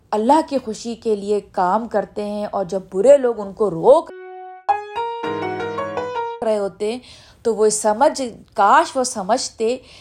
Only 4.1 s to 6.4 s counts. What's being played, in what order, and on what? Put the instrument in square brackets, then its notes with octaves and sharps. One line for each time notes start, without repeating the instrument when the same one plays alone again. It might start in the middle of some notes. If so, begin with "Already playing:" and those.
Already playing: [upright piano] F#4 F#5
G#4 G#5
A#4 A#5
G#2 E3 G#3 A#4 A#5
F#4 F#5
A#4 A#5
C#5 C#6
B4 B5
A#4 A#5